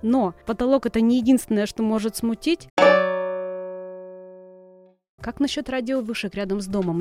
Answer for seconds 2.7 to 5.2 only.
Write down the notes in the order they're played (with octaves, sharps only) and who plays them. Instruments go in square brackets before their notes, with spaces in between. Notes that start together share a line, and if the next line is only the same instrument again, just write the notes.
[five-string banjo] F#3 D5